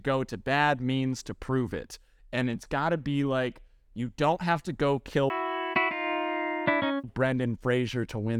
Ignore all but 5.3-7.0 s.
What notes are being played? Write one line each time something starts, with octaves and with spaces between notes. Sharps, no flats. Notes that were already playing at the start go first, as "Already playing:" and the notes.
Already playing: E4 F#4
E4 F#4
D#4 F4
D4 E4
C#4 D#4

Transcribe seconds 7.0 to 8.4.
Brendan Fraser to win